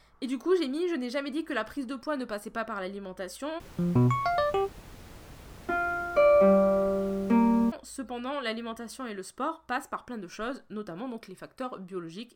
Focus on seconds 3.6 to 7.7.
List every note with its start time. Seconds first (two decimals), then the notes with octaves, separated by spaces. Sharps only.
3.79 F3
3.96 B2
4.11 C#6
4.26 F5
4.38 D5
4.54 G4
5.69 F4
6.16 D5
6.40 G3
7.30 A#3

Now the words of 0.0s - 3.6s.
Et du coup, j'ai mis Je n'ai jamais dit que la prise de poids ne passait pas par l'alimentation.